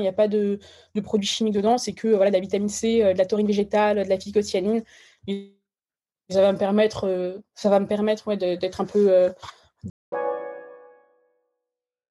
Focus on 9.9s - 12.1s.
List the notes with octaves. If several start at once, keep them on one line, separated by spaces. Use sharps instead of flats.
B4 C#5 D5 F#5 G#5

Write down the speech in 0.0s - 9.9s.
il n'y a pas de, de, produits chimiques dedans, c'est que voilà, de la vitamine C, de la taurine végétale, de la phycocyanine. Ça va me permettre, ça va me permettre d'être un peu